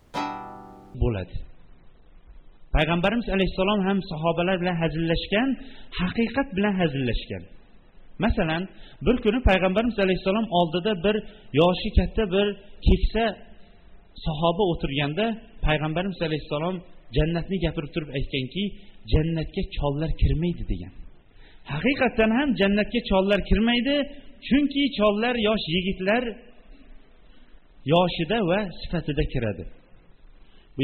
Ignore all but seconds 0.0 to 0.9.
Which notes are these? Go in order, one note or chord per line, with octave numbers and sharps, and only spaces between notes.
B2 G3 D4 E4 D#5 E5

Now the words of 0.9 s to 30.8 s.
bo'ladi. Payg'ambarimiz alayhissalom ham sahobalar bilan hazillashgan haqiqat bilan hazillashgan. Masalan bir kuni payg'ambarimiz alayhissalom oldida bir yoshi katta bir keksa sahoba o'tirganda payg'ambarimiz alayhissalom jannatni gapirib turib aytganki jannatga chollar kirmaydi degan. Haqiqatdan ham jannatga chollar kirmaydi chunki chollar yosh yigitlar yoshida va sifatida kiradi. Bu